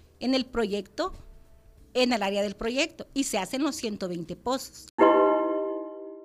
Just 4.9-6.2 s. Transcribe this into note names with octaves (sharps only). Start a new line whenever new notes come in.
D#4 E4 G4 B4 D#5 C6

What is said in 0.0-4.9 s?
en el proyecto, en el área del proyecto, y se hacen los 120 pozos.